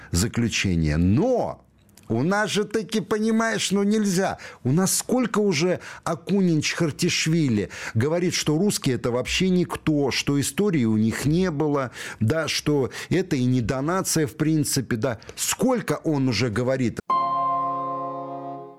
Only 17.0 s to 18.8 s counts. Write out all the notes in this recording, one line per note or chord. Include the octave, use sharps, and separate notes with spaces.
C#3 F3 C6